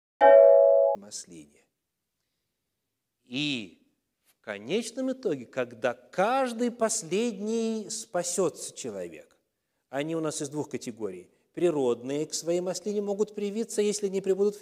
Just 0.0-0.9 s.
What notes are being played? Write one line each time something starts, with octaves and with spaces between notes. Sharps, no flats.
B4 C#5 E5 G#5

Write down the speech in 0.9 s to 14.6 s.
маслине. И в конечном итоге, когда каждый последний спасется человек, они у нас из двух категорий. Природные к своей маслине могут привиться, если не прибудут